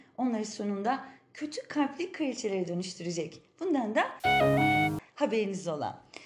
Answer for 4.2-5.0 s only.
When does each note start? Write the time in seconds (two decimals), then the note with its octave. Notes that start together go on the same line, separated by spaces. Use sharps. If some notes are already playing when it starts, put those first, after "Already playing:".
4.24 C#2 F#5
4.40 C#3 D#5
4.57 G#2 F#5
4.74 D#3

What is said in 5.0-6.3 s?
haberiniz ola.